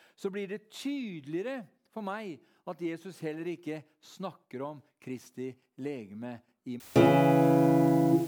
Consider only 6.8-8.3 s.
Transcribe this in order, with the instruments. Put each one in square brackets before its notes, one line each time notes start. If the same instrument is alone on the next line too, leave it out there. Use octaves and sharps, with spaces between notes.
[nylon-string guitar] C#3 E3